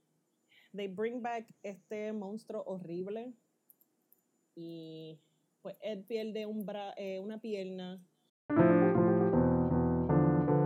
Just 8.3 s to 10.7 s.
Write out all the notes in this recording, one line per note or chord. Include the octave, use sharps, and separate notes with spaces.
D4
A2 F3 E4
D4
G4
A2 F3 F4
G4
G4
E2 B2 C4
E2 B2
E2 D3 F3 D4
D3 F3 B4